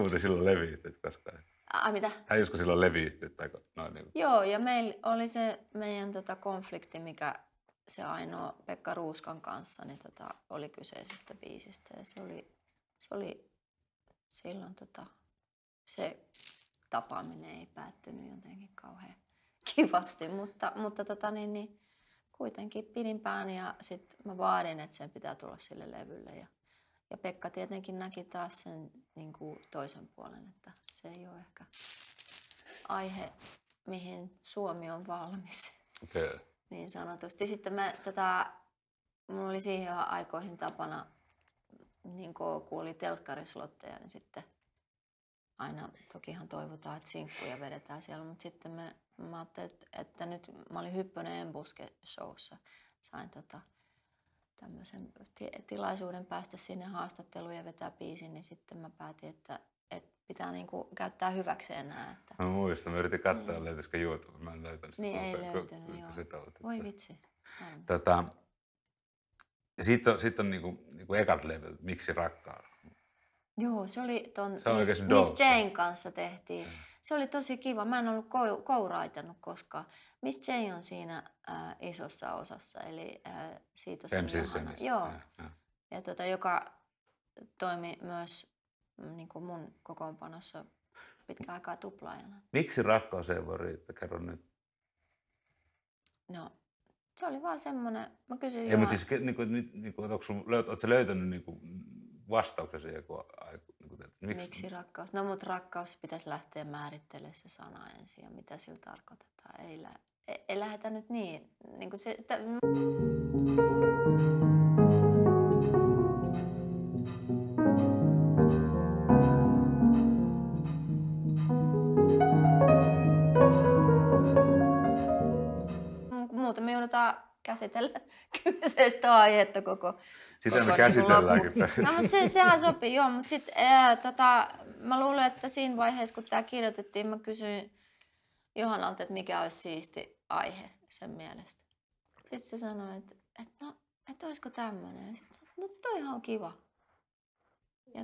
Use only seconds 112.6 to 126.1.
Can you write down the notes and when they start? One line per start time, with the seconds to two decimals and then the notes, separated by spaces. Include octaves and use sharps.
112.63 C#3 A#4
112.98 D#2
113.34 C#3
113.58 A#4
113.70 C#3
113.82 A#4
114.06 D#3
114.42 D#3
114.78 G#2 G#4
115.02 G#4
115.14 G#2
115.26 F#4
115.50 C#2 G#4
115.74 F#4
115.85 B2
115.98 F4
116.22 F3
116.57 F3
116.94 B2
117.29 B2
117.58 D#4
117.65 G#2 C#4
118.01 D#3
118.37 D#2
118.73 F3
119.09 C#2 B3
119.45 C#2
119.81 C#3 A#3
120.17 F3
120.53 D#3
120.88 D#3
121.25 D#3
121.49 B3
121.60 D#3
121.73 G#4
121.97 F#2 G#4
122.20 F#5
122.32 D#3
122.44 F5
122.61 C#5
122.68 F2 D#5
123.04 D#3
123.35 B4
123.40 F2 C#5
123.64 B4
123.76 D#3
123.88 A#4
124.12 F#2 C#5
124.36 C#5
124.47 F#2
124.60 F5
124.84 D#2 F5
125.08 D#5
125.20 D#2
125.31 B4
125.56 F3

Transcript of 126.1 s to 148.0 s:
muuten me joudutaan käsitellä kyseistä aihetta koko Sitä koko me niinku käsitelläänkin. loppu. No mutta se, sehän sopii, joo. Mutta sitten tota, mä luulen, että siinä vaiheessa, kun tämä kirjoitettiin, mä kysyin Johannalta, että mikä olisi siisti aihe sen mielestä. Sitten se sanoi, että, että no, että olisiko tämmöinen. Sitten, no toihan on kiva. Ja,